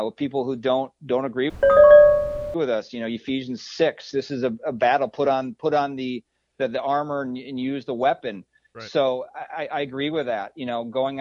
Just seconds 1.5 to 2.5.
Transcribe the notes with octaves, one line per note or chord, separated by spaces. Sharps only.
C#5
D#6
D5
C#6
D5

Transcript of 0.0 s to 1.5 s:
with people who don't don't agree